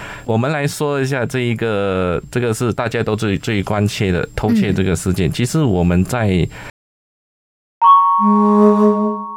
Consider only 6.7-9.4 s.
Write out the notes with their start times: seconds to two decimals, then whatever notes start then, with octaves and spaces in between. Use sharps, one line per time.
7.82 A#5 C#6
8.19 G#3